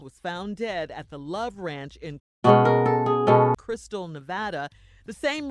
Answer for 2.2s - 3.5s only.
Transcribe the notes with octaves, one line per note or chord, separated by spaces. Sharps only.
B2 G#3 C#4 F#4
A#4
A4
G#4
B2 G#3 C#4 A4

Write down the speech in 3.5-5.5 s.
Crystal, Nevada, the same